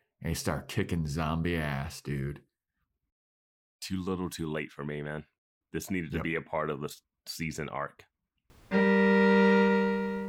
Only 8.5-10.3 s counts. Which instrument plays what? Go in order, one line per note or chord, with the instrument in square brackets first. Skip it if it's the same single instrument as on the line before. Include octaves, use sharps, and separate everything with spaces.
[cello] G3 A#4